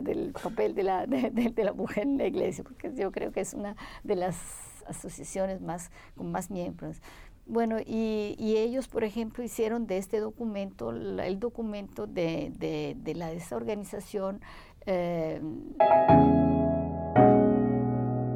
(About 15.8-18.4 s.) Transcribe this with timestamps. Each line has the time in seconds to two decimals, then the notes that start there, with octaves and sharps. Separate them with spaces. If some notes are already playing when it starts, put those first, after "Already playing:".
Already playing: D#5 E5 G#5
15.91 E5 G#5
16.08 E2 C#3 G#3 C#4 E5 G#5
17.15 B1 B2 G#3 C#4 D#5 F#5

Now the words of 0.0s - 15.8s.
del papel de la, de, la mujer en la iglesia, porque yo creo que es una de las asociaciones más, con más miembros. Bueno, y, y, ellos, por ejemplo, hicieron de este documento, el documento de, de, de la, esa organización, eh,